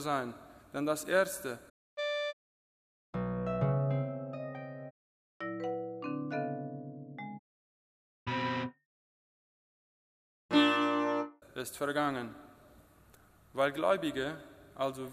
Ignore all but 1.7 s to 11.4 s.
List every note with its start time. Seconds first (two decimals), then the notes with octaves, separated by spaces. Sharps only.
1.98 D5
3.14 B1
3.46 E5
3.61 C#3
3.90 C4
4.33 D#5
4.55 G5
5.40 A#2 F#3 E4 D5 A#6
5.60 B4 F#5
6.02 D3 C4 D4
6.31 C#3 B3 A4 D#5 F5 F#6
7.19 G#3
8.27 B2 C4 B5
10.51 A#2 D4